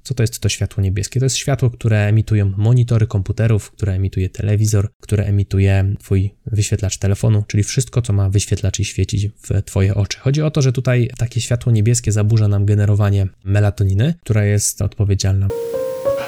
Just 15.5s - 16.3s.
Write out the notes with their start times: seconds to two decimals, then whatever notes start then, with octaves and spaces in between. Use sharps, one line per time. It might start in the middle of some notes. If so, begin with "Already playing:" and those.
Already playing: A#4 C5
15.74 C5
16.05 C#5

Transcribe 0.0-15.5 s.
Co to jest to światło niebieskie? To jest światło, które emitują monitory komputerów, które emituje telewizor, które emituje Twój wyświetlacz telefonu, czyli wszystko, co ma wyświetlać i świecić w Twoje oczy. Chodzi o to, że tutaj takie światło niebieskie zaburza nam generowanie melatoniny, która jest odpowiedzialna